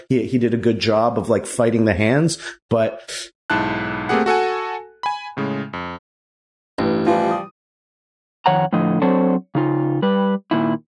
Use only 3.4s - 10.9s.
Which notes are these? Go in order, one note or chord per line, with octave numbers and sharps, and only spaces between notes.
B1 G#2 E4 A5 F#6
A3 A#3 C4 G4 G#4 F#5
F#4 A4 F#5 G#5
G#5 B5
A2 C#3 G#3
F2
A1 G2
E3 F3 G3 F4
D#6
F2 D#3 C#5 F#5 A#5
A2 D3 F3 D#5
F#3 C4 D4 A4 C5 C#5
C#3 D#4 F4
G3 B4
A#2 D#3 E4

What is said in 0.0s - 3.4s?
He, he did a good job of like fighting the hands, but